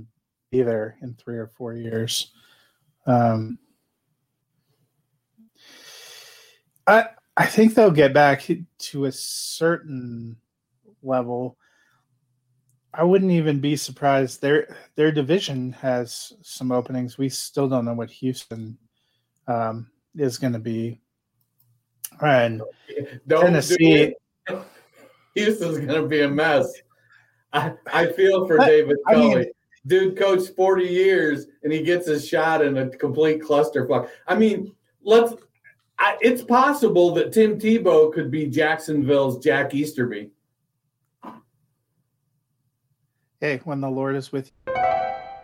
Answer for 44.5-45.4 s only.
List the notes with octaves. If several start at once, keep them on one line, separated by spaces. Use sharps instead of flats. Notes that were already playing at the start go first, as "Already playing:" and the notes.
C5
F#5
E5
G5